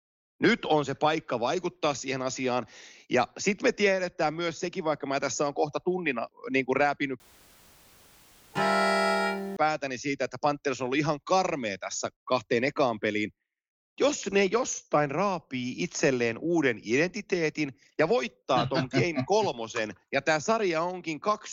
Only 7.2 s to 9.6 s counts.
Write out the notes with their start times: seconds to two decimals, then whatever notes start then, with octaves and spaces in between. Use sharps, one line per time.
8.55 G3 F4 A#4 E5 G#5